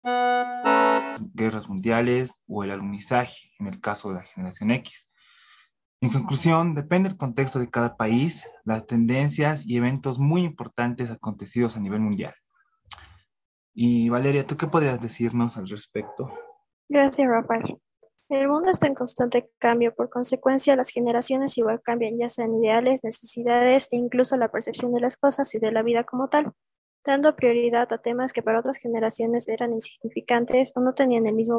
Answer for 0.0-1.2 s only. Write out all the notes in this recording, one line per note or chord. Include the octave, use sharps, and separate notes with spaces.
B3 F#5
A3 C#4 A4 B4 A#5 E6